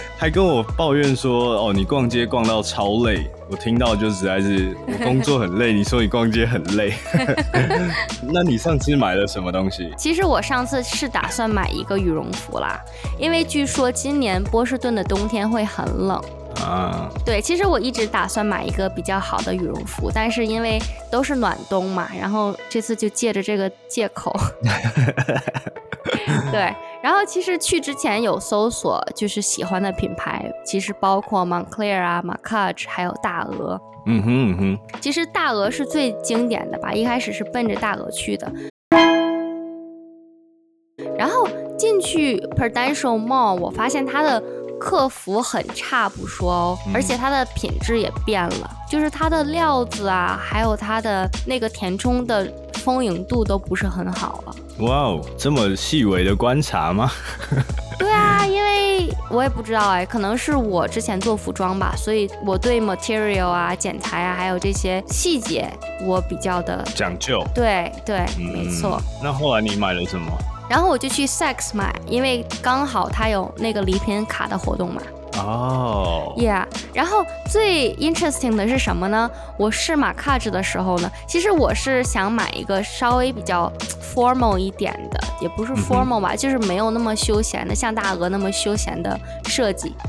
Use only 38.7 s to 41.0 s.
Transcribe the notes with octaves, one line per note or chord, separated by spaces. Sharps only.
E4 G#5 C6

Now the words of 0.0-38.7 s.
还跟我抱怨说，哦，你逛街逛到超累。我听到就实在是我工作很累，你说你逛街很累。那你上次买了什么东西？其实我上次是打算买一个羽绒服啦，因为据说今年波士顿的冬天会很冷。啊，对，其实我一直打算买一个比较好的羽绒服，但是因为都是暖冬嘛，然后这次就借着这个借口。对，然后其实去之前有搜索，就是喜欢的品牌，其实包括 Moncler 啊、m a c a g e 还有大鹅。嗯哼嗯哼，其实大鹅是最经典的吧，一开始是奔着大鹅去的，